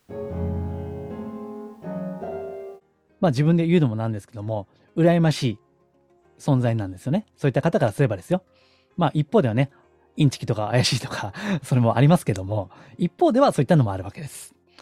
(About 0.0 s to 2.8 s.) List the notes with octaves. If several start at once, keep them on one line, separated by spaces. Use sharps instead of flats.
A2 C3 G#4 C#5
F2 A2 C#3 G#3
G#3 A3 C4 G#4 C5
E3 F#3 C#4 A4 D#5
G4 A#4 C5 D5 E5 F5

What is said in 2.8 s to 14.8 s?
まあ自分で言うのもなんですけども、羨ましい存在なんですよね。そういった方からすればですよ。まあ一方ではね、インチキとか怪しいとか それもありますけども、一方ではそういったのもあるわけです。